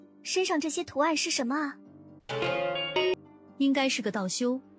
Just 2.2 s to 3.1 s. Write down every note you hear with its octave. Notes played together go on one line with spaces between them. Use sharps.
C#3 G#3 A4
D#3 F3 C#4 F4 C5
C#5
F#4 D#5 A#5